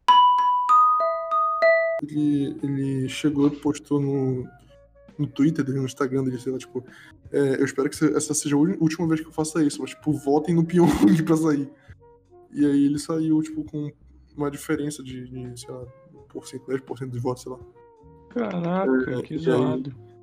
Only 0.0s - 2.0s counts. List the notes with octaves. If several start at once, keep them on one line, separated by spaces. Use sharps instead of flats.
B5
B5
D#6
E5
D#6
E5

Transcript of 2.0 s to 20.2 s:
Ele, ele chegou e postou no, no Twitter dele, no Instagram dele, sei lá, tipo, é, eu espero que essa seja a última vez que eu faça isso, mas, tipo, votem no Pyong pra sair. E aí ele saiu, tipo, com uma diferença de, de sei lá, 1%, 10% de votos, sei lá. Caraca, É, que zoado.